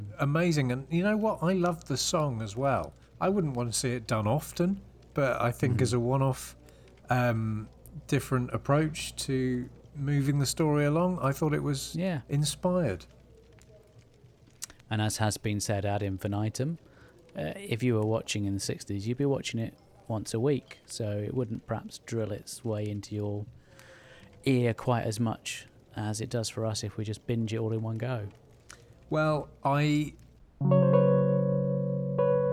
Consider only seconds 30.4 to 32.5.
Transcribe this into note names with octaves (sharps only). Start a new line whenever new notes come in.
C#3 F#3
C#5
C5
B4 C#5
B4 C#5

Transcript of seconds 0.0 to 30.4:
amazing. And you know what? I loved the song as well. I wouldn't want to see it done often, but I think as a one off um, different approach to moving the story along, I thought it was Yeah. inspired. And as has been said ad infinitum, uh, if you were watching in the 60s, you'd be watching it once a week. So it wouldn't perhaps drill its way into your ear quite as much as it does for us if we just binge it all in one go. Well, I,